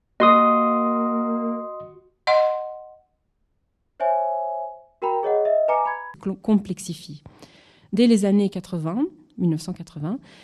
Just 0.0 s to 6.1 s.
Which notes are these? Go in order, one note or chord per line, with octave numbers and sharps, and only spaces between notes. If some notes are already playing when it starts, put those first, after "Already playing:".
A#3 F#4 D#5 C6 D#6
D#5 F#5 C6
C5 C#5 E5 G#5
F#4 A#4 G5 A#5 B5
G#4 C#5 D#5 F#5
D#5 E5
B4 G#5 A#5 D6 C#7
B5 G#6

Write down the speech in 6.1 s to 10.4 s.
complexifient. Dès les années 80, 1980,